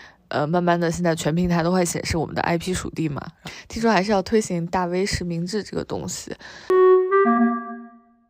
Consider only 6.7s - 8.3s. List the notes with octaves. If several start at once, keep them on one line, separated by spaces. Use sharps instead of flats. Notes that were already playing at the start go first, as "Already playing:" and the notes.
Already playing: F#4
G4
A#3
A#3